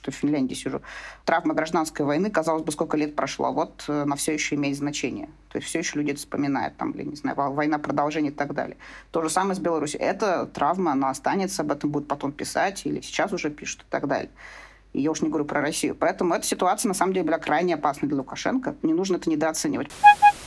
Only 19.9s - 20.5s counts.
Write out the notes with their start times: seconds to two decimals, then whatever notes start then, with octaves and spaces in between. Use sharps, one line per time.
20.04 G#5
20.22 G#5